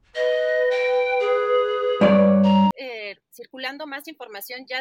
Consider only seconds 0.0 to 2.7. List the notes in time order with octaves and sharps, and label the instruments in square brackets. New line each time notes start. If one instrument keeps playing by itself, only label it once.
[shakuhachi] B4 [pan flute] D#5
[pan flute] G5
G#4
[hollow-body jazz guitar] G2 C#5 D5
[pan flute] A#5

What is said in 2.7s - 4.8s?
eh, circulando más información ya